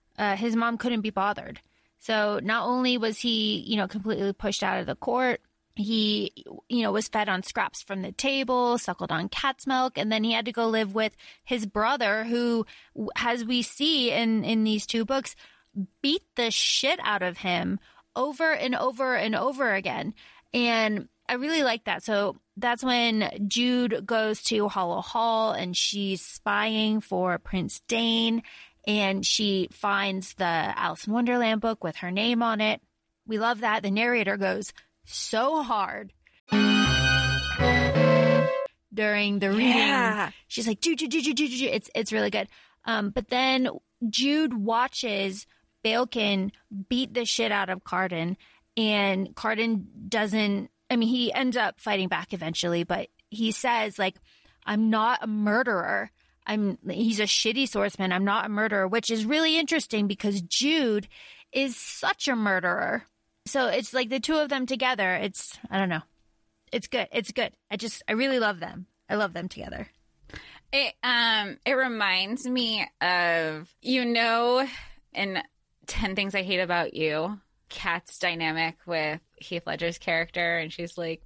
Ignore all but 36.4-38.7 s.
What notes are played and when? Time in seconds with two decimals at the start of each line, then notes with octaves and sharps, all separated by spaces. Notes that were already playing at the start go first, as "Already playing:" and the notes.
36.53 G#3 C4 A5 D#6 F#6 G6
36.86 C#2 C3
37.59 E2 D3 B3 G#4 C#5 B6
37.95 D#3 A#3 A4 C5 C#5 E5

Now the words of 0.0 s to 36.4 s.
Uh, his mom couldn't be bothered. So not only was he, you know, completely pushed out of the court, he, you know, was fed on scraps from the table, suckled on cat's milk, and then he had to go live with his brother, who, as we see in in these two books, beat the shit out of him over and over and over again. And I really like that. So that's when Jude goes to Hollow Hall and she's spying for Prince Dain and she finds the Alice in Wonderland book with her name on it. We love that. The narrator goes so hard